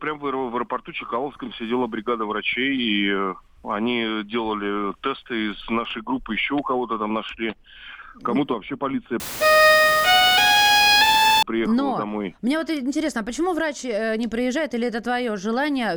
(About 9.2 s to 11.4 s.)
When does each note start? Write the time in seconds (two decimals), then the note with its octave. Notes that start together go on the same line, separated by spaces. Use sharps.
9.42 D#5
10.06 F#5
10.38 G#5
11.01 A5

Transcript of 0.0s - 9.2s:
прямо в аэропорту Чекаловском сидела бригада врачей, и э, они делали тесты из нашей группы, еще у кого-то там нашли. Кому-то вообще полиция